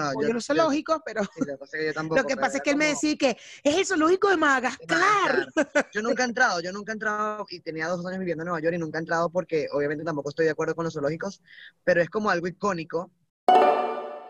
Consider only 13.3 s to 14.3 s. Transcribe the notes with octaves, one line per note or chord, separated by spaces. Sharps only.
F#5
A4
D5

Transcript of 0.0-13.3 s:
apoyo los zoológicos, pero sí, lo que pasa es que yo tampoco. lo que pero pasa es que él me decía que es el zoológico de de Madagascar. Madagascar. Yo nunca he entrado, yo nunca he entrado y tenía dos años viviendo en Nueva York y nunca he entrado porque obviamente tampoco estoy de acuerdo con los zoológicos, pero es como algo icónico,